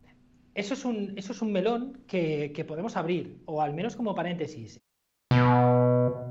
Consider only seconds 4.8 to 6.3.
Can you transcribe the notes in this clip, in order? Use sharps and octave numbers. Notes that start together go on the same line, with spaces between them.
B2